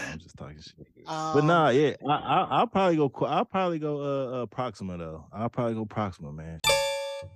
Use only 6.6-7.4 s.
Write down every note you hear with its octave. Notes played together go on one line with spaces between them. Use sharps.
C#5 A5 D6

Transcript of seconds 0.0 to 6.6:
I'm just talking shit. Um, but nah, yeah, I, will probably go. I'll probably go uh, uh Proxima though. I'll probably go Proxima, man.